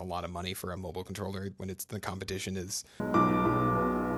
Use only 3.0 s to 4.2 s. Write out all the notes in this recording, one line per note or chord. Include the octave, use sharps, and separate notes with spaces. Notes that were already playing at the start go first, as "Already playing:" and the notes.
Already playing: B1 B2 G#3
B1 D6
B1
B2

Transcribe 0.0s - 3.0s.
a lot of money for a mobile controller when it's the competition is,